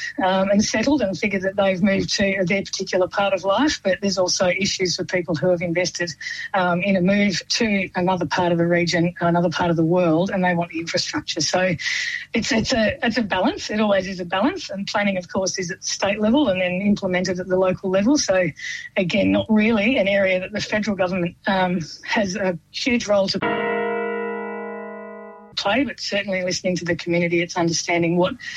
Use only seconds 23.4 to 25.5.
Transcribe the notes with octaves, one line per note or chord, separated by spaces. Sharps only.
G#3 E4 A#4 F5